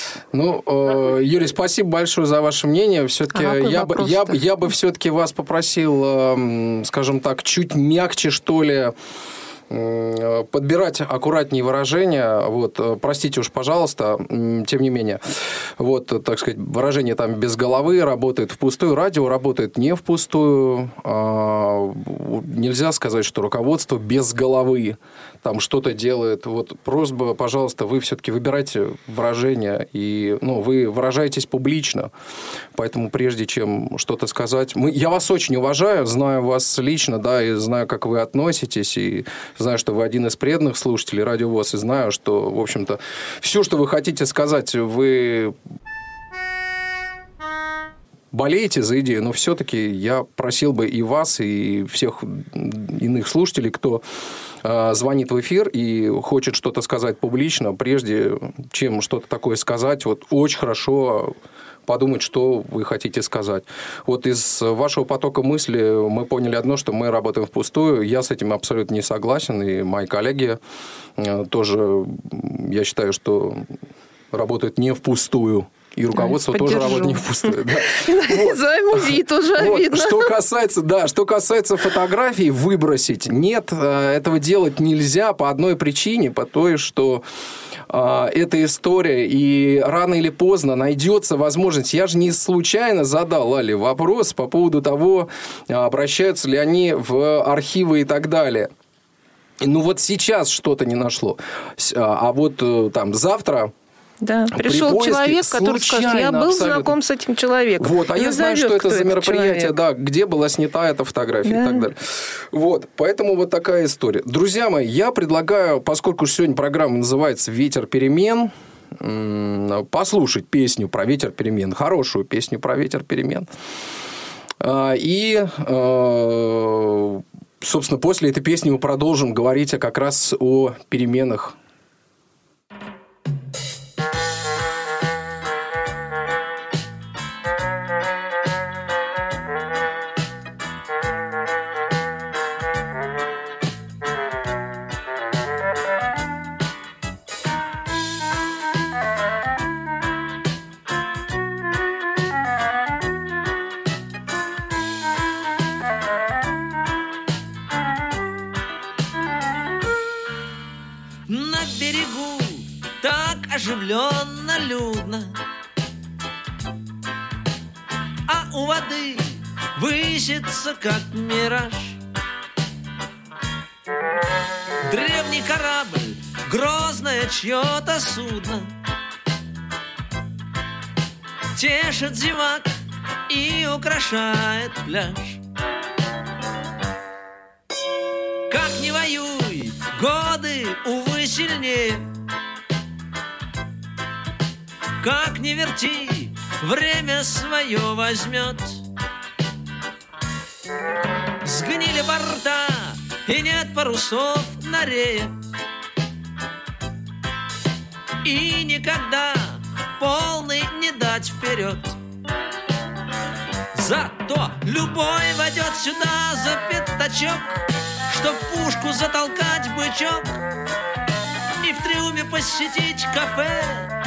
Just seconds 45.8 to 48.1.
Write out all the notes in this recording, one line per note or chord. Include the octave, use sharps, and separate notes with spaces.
A5
F#4
D#4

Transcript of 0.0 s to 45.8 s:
Ну, э, Юрий, спасибо большое за ваше мнение. Все-таки а я, бы, я, я бы все-таки вас попросил, э, скажем так, чуть мягче, что ли, подбирать аккуратнее выражения. Вот, э, простите уж, пожалуйста, тем не менее. Вот, так сказать, выражение там без головы работает впустую, радио работает не впустую. А, нельзя сказать, что руководство без головы там что-то делает. Вот просьба, пожалуйста, вы все-таки выбирайте выражения, и ну, вы выражаетесь публично. Поэтому прежде чем что-то сказать... Мы, я вас очень уважаю, знаю вас лично, да, и знаю, как вы относитесь, и Знаю, что вы один из преданных слушателей Радио ВОЗ, и знаю, что, в общем-то, все, что вы хотите сказать, вы